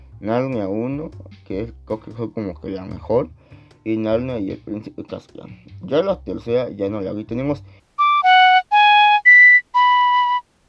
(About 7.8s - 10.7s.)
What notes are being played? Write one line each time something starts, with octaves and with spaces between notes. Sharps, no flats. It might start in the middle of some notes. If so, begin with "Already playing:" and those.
D6
F#5
G#5
B6
B5